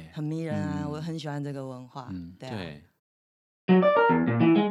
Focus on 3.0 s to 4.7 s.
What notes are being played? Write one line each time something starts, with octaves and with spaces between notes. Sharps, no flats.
F#3
D5
A#4
E2
A#2
E3
G#3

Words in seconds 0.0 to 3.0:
很迷人啊，嗯。我很喜欢这个文化，嗯。对啊